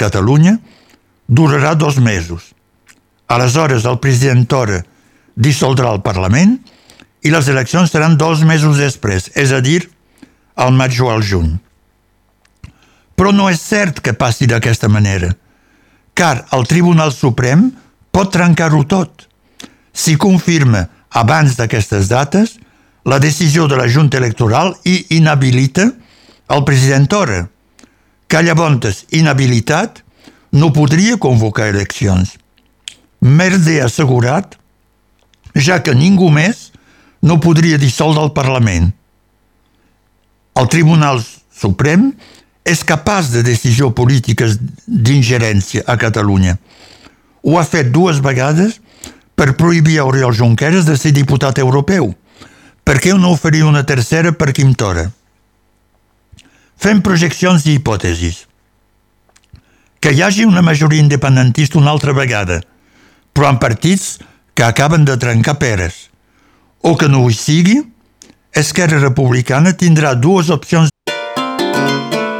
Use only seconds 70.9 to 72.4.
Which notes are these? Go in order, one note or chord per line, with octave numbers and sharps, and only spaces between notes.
A#4 B4 D5 F5
C4 F5
G3 D4 F4
C#3 A#3 B4
F5 C6
A3 B4 D5 E5